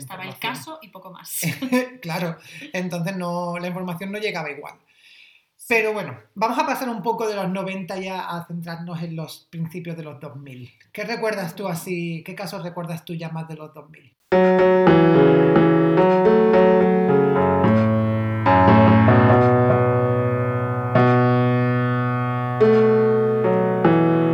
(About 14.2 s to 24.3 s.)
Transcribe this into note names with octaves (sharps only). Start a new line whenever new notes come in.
F#3
F#3
E3
C#3
E3
F#3
A3
F#3
F#3
C#3
F#2
A2
F#2
A2
A2
B2
B2
B2
B2
A3
F#3
E3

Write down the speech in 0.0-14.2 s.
estaba el información. caso y poco más. claro, entonces no, la información no llegaba igual. Pero bueno, vamos a pasar un poco de los 90 ya a centrarnos en los principios de los 2000. ¿Qué recuerdas tú así? ¿Qué casos recuerdas tú ya más de los 2000?